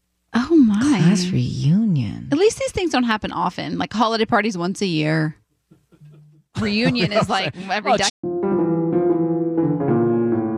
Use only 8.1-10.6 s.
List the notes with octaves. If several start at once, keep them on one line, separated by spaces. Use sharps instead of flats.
F3
G3
F3
E3
F3
E3
E3
D3
C#3
A#2
A2